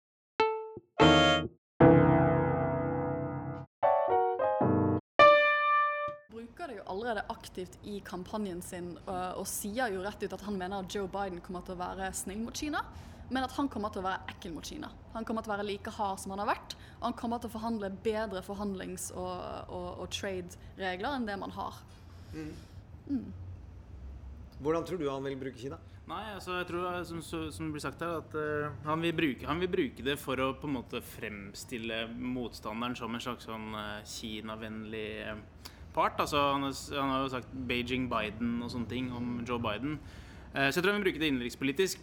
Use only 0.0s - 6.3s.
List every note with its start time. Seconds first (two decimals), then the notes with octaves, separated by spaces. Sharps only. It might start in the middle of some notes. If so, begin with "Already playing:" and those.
0.40 A4
1.00 E2 D#3 A4 C#5 D#5 F5
1.80 F#1 C2 D3 E3
3.83 C#5 D5 E5 F#5 G5 A5
4.08 F#4 A#4 F#5
4.39 C5 D#5 G#5
4.61 G2 B2 D#3 A3
5.19 D5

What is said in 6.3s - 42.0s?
bruker det jo allerede aktivt i kampanjen sin, og, og sier jo rett ut at han mener at Joe Biden kommer til å være snill mot Kina, men at han kommer til å være ekkel mot Kina. Han kommer til å være like hard som han har vært, og han kommer til å forhandle bedre forhandlings- og, og, og trade-regler enn det man har. Hvordan tror du han vil bruke Kina? Nei, altså jeg tror, som, som blir sagt her, at uh, han, vil bruke, han vil bruke det for å på en måte fremstille motstanderen som en slags sånn uh, Kina-vennlig eh, part. Altså, han, har, jo sagt Beijing Biden og sånne ting om Joe Biden. Eh, så jeg tror han vil bruke det innenrikspolitisk.